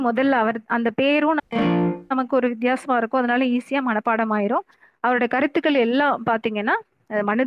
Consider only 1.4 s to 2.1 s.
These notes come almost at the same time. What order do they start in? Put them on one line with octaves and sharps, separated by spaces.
A#3 A3 D4 F3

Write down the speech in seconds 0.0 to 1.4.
முதல்ல அவர் அந்த பேரும்